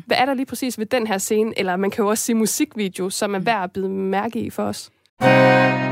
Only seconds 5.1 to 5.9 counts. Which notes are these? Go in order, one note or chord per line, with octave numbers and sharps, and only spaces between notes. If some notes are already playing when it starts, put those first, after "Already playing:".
C3 G3 D#4 F4 C5 F#5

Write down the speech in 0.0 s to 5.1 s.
Hvad er der lige præcis ved den her scene, eller man kan jo også sige musikvideo, som er mm. værd at bide mærke i for os?